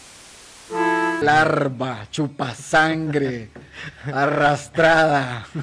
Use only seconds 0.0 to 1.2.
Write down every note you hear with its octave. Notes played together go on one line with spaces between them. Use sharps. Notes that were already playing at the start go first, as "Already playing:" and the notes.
F3 E4 A4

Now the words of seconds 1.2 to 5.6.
larva, chupasangre, arrastrada,